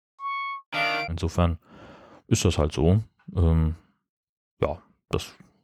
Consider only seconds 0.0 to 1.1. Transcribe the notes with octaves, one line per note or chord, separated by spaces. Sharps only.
C#6
D#3 D4 F5 D7